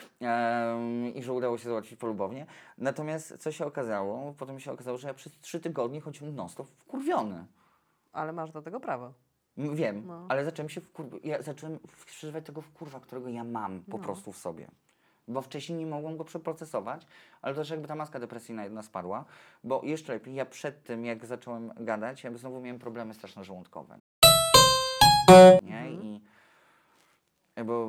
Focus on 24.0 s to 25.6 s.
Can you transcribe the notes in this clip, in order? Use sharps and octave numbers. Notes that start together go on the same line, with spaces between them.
E5
C5
G#5
F#3